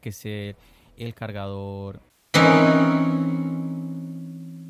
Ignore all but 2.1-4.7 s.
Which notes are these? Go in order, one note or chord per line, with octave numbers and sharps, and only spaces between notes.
E3 C4 C#4 D#4 A#4